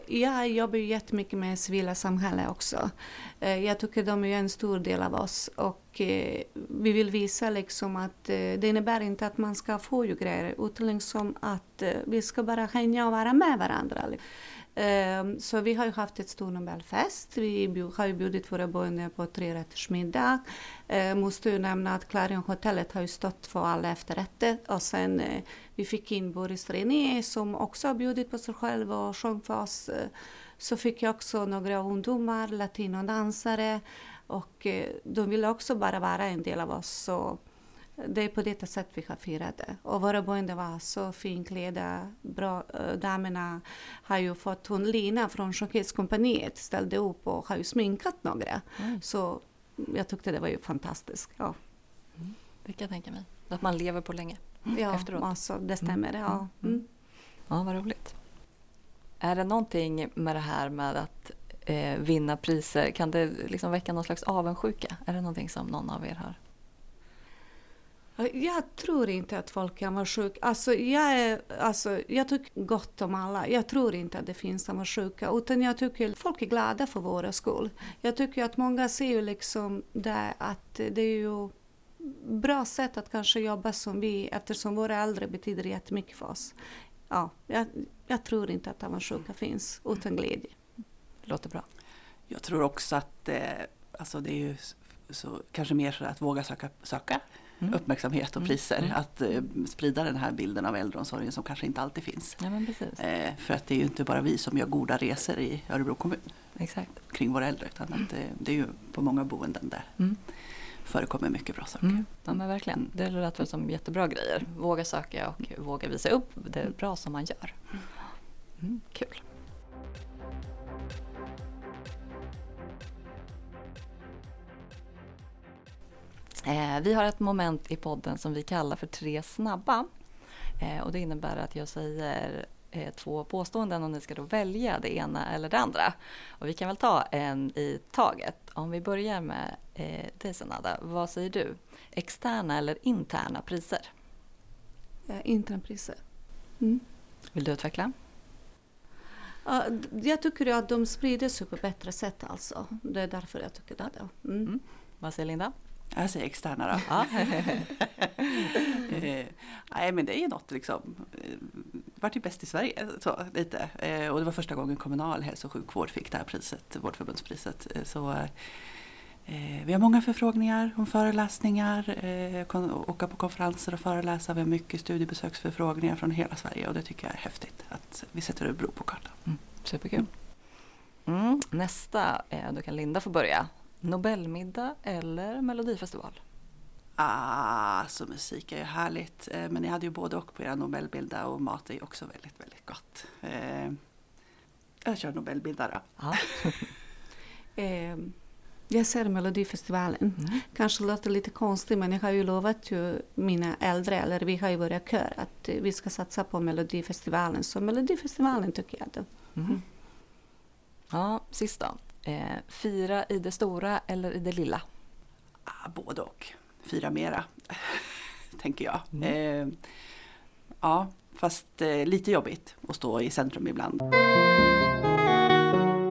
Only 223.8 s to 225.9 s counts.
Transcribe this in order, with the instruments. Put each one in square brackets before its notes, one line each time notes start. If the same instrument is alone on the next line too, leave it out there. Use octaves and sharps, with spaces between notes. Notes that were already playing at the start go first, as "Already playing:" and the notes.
Already playing: [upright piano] C3
[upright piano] A#3 [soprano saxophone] C5
[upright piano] F3
C#2
C3
[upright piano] D#3 [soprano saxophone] G#4
[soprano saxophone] G#4
[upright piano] A#3 [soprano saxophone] F#4
[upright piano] D#3 [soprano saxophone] F#4
[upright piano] F#3 [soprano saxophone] F#4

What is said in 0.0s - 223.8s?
jag jobbar ju jättemycket med civila samhälle också. Eh, Jag tycker de är en stor del av oss och eh, vi vill visa liksom att det innebär inte att man ska få ju grejer utan liksom att vi ska bara hänga och vara med varandra. Ehm, så vi har ju haft ett stort Nobelfest. Vi har ju bjudit våra boende på trerättersmiddag. Ehm, måste ju nämna att Clarion hotellet har ju stått för alla efterrätter och sen eh, vi fick in Boris René som också har bjudit på sig själv och sjöng för oss. Eh, så fick jag också några ungdomar, latinodansare och eh, de ville också bara vara en del av oss. Så det är på detta sätt vi har firat det. Och våra boende var så finklädda. Bra, eh, damerna har ju fått, hon Lina från Skönhetskompaniet ställde upp och har ju sminkat några. Mm. Så jag tyckte det var ju fantastiskt. Ja, Det kan jag tänka mig. Att man lever på länge. ja Efteråt. alltså det stämmer. Ja. Mm. Mm. Ja, vad roligt. Är det någonting med det här med att eh, vinna priser, kan det liksom väcka någon slags avundsjuka? Är det någonting som någon av er har? Jag tror inte att folk kan vara sjuka. Alltså, jag, är, alltså, jag tycker gott om alla. Jag tror inte att det finns som är sjuka. Utan jag tycker folk är glada för våra skull. Jag tycker att många ser ju liksom det att det är ju bra sätt att kanske jobba som vi eftersom våra äldre betyder jättemycket för oss. Ja, jag, jag tror inte att avundsjuka finns utan glädje. Låter bra. Jag tror också att eh, alltså det är ju så, kanske mer så att våga söka, söka Mm. uppmärksamhet och Mm. priser. Mm. Att eh, sprida den här bilden av äldreomsorgen som kanske inte alltid finns. Ja. Eh, för att det är ju inte bara vi som gör goda resor i Örebro kommun Exakt. kring våra äldre. Utan att det, det är ju på många boenden där Mm. förekommer mycket bra saker. Mm. Ja, men verkligen. Det lät väl som jättebra grejer. Våga söka och våga visa upp det bra som man gör. Mm. Kul. Vi har ett moment i podden som vi kallar för tre snabba. Eh, och det innebär att jag säger eh, två påståenden och ni ska då välja det ena eller det andra. Och vi kan väl ta en i taget. Om vi börjar med eh, dig Sanada, vad säger du? Externa eller interna priser? Eh, internpriser. Mm. Vill du utveckla? D- jag tycker att de sprider sig på bättre sätt alltså. Det är därför jag tycker det. Mm. Mm. Vad säger Linda? Jag säger externa då. Ja. Eh, nej men det är ju något liksom. Eh, vart ju bäst i Sverige så lite. Eh, och det var första gången kommunal hälso och sjukvård fick det här priset, Vårdförbundspriset. Eh, så vi har många förfrågningar om föreläsningar, eh, åka på konferenser och föreläsa. Vi har mycket studiebesöksförfrågningar från hela Sverige och det tycker jag är häftigt att vi sätter Örebro på kartan. Superkul. Mm. Nästa, då kan Linda få börja. Nobelmiddag eller Melodifestival? Ah, så musik är ju härligt. Eh, Men ni hade ju både och på era Nobelbilder och mat är ju också väldigt, väldigt gott. Eh, Jag kör Nobelbilder då. Ja. Eh, jag ser Melodifestivalen. Mm. Kanske låter lite konstigt men jag har ju lovat ju mina äldre, eller vi har ju våra kör, att vi ska satsa på Melodifestivalen. Så Melodifestivalen tycker jag. Då. Mm. Ja, sist då. Eh, fira i det stora eller i det lilla? Ah, både och. Fira mera, tänker jag. Mm. Eh, ja, fast eh, lite jobbigt att stå i centrum ibland